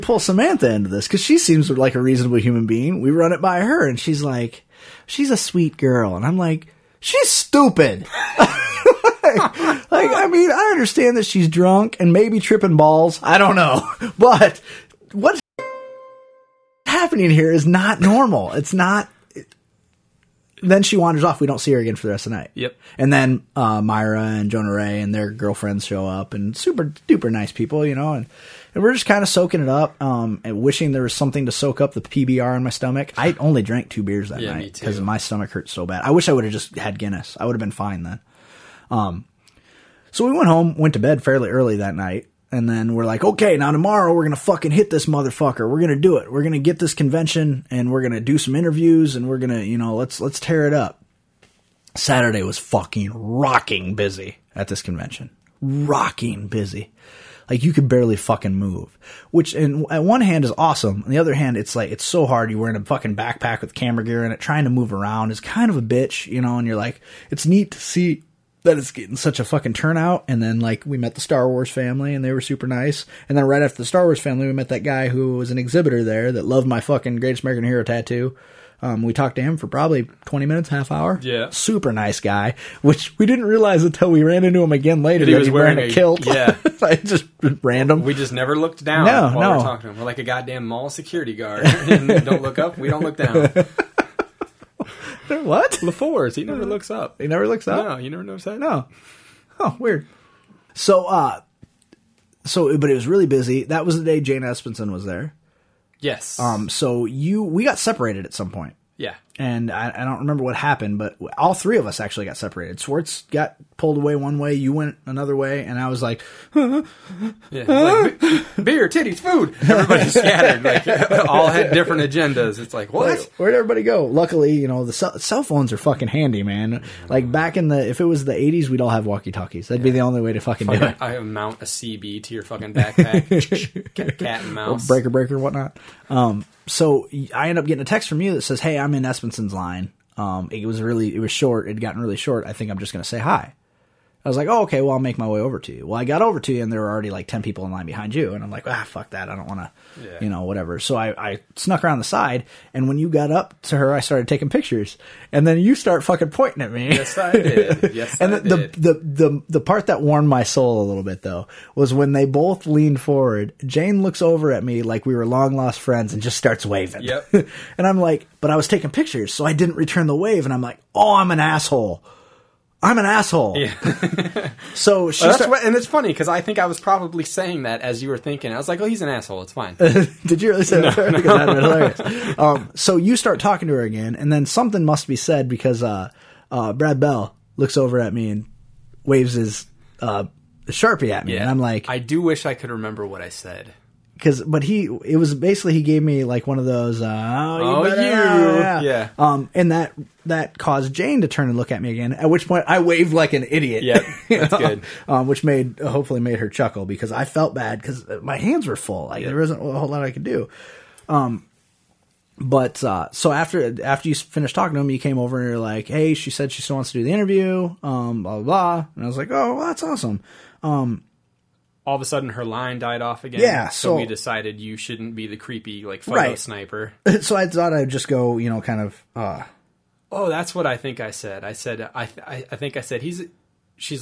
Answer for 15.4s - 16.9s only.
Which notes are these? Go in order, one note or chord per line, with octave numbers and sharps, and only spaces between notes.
C5